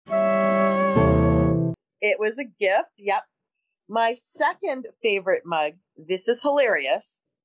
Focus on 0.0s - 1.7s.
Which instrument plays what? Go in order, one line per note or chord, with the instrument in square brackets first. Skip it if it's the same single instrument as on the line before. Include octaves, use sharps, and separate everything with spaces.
[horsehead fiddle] G3 C#5 [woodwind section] E5
[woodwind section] D#2 [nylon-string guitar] C3 C4 A4 [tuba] E3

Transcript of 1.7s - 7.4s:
it was a gift. Yep. My second favorite mug. This is hilarious.